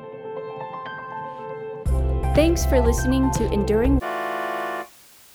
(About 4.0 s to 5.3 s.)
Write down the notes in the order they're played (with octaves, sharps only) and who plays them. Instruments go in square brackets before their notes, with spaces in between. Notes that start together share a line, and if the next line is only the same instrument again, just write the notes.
[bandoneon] E3 A3 F4 F#4 D5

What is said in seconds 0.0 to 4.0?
Thanks for listening to Enduring